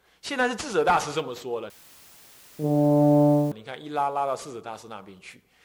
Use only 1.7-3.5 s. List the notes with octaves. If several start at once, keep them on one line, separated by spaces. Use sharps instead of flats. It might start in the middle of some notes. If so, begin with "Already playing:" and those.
D3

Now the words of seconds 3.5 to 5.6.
你看一拉拉到智者大师那边去，